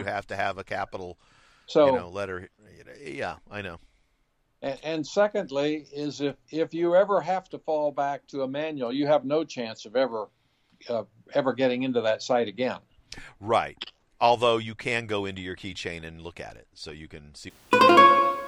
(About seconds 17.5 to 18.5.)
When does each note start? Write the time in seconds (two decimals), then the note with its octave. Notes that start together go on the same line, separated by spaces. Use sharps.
17.73 B4
17.81 C5
17.89 F4
17.97 C#5